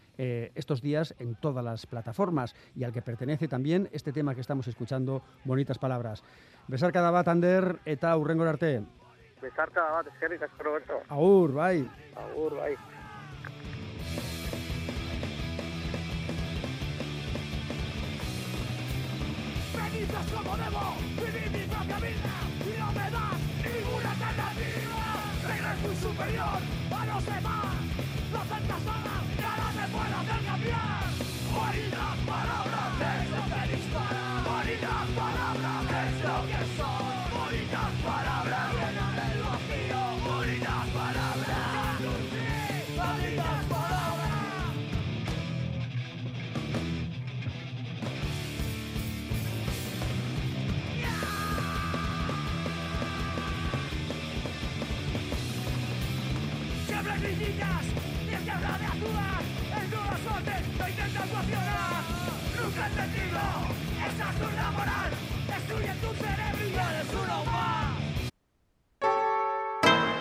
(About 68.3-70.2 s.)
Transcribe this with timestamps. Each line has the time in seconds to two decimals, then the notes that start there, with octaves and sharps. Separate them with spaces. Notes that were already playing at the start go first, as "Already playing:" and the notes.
69.02 G4 A4 C#5
69.83 A1 A#3 E4 C5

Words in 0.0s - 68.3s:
eh, estos días en todas las plataformas y al que pertenece también este tema que estamos escuchando, Bonitas Palabras. Besar cada bat, Ander, eta arte. Besarka bat, eskerrik asko Roberto. Agur, bai. Agur, bai. Benizas como debo vivir mi propia vida y no me das ninguna alternativa. Eres muy superior a los demás. No aceptas nada, nada te puede hacer cambiar. Bonitas palabras es lo que dispara. Bonitas palabras es lo que son. Bonitas Nunca entendido esa absurda moral Destruye tu cerebro y eres uno más